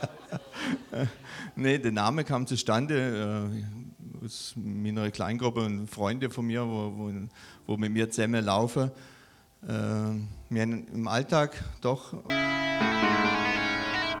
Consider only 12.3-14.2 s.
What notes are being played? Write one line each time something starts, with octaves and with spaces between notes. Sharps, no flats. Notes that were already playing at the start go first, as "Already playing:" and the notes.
Already playing: C#3 E4
A2 F#4
E4
G#2 F#4
E4
A2 D4
C#4
B3
C#4
F#4
E4